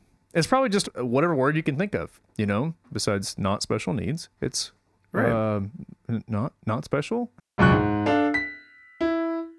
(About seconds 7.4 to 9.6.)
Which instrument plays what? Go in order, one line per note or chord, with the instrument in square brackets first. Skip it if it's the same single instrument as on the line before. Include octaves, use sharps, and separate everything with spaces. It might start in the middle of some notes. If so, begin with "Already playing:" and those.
[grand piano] E1 C#2 F#2 C#6 F#6
G#2
D4 A4 F5
B6
E4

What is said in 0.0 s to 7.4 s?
it's probably just whatever word you can think of. You know, besides not special needs, it's Right. um, n- not not special.